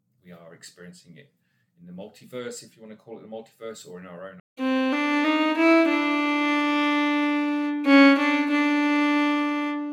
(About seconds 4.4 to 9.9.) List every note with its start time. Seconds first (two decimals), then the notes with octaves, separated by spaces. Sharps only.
4.59 C4
4.92 D4
5.23 D#4
5.57 E4
5.89 D4
7.85 C#4
8.18 D4
8.50 D4